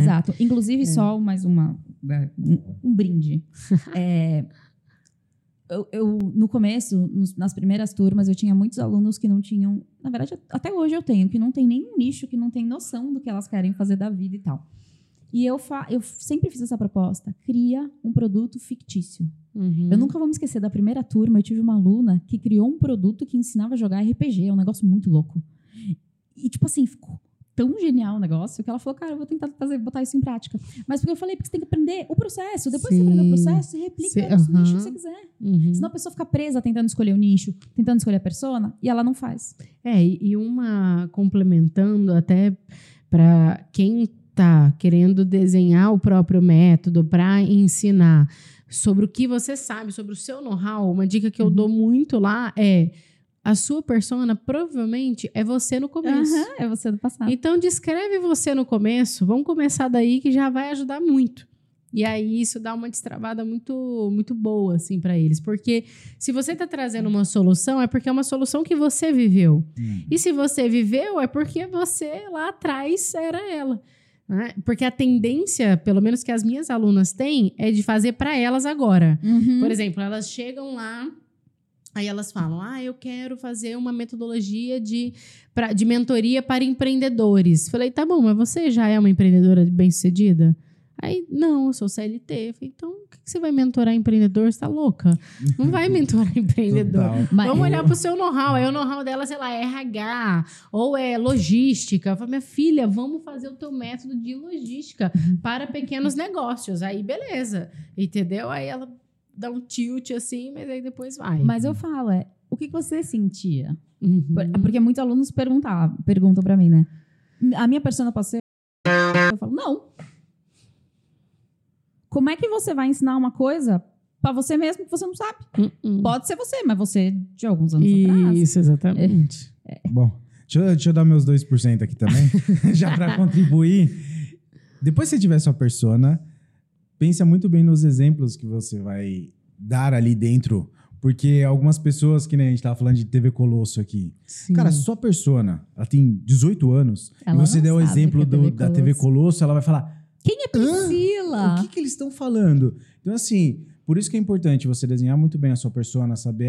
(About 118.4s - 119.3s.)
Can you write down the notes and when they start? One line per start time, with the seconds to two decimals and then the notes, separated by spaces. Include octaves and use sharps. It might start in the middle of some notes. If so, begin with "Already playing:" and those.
118.85 F3
119.14 F3